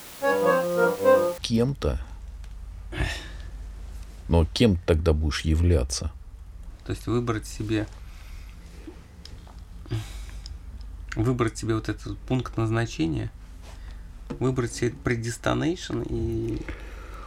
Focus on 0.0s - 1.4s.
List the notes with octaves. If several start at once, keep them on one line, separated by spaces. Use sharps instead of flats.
G2 C#4 C#5
F3
C#5
C4 C5
F3
G2 A#3 A#4
G2
C4 C5
F3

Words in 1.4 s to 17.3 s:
кем-то, но кем ты тогда будешь являться? То есть выбрать себе выбрать себе вот этот пункт назначения, выбрать себе predestination и